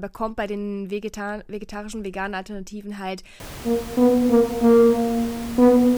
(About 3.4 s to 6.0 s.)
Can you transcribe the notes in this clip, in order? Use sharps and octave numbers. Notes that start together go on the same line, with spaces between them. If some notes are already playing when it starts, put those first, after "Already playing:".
A#3
B3
A#3
A#3
B3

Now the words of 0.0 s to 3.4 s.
bekommt bei den Vegetar vegetarischen, veganen Alternativen halt